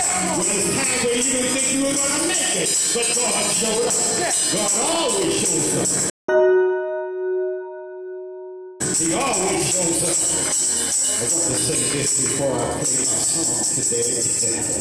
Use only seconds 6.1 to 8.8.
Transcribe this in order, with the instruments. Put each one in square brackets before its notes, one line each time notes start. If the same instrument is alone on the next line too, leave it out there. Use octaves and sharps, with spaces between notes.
[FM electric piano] F#4 D#5 A#5 F#6